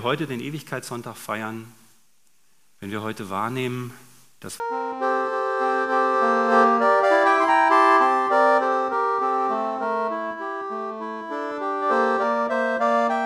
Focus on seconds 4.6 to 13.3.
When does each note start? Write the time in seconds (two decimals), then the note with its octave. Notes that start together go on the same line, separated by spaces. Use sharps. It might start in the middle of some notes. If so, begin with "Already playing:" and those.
Already playing: A#4
4.71 C4
5.01 G4 A4 C5
5.31 G4
5.61 C4
5.91 G4
6.21 A#3
6.51 G4
6.80 G4 A#4 D5
7.03 D5 F5
7.11 E4
7.25 E5 G5
7.40 E4 C6
7.48 G5 A#5
7.70 G4 A5 C6
8.00 C4 A5 C6
8.30 C4 A#4 D5
8.61 G4 A4 C5
8.91 G4 A#4
9.21 C4 A4
9.50 A3 A4
9.80 A3 A#4
10.10 E4
10.40 G4
10.70 A3
11.00 E4
11.30 D4 A4
11.60 G4
11.82 D5
11.89 A#3 A4 C5
12.19 A#3 A#4 D5
12.49 A#3 C5 E5
12.79 A#3 D5 F5
13.09 E5 G5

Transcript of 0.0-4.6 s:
heute den Ewigkeitssonntag feiern, wenn wir heute wahrnehmen, dass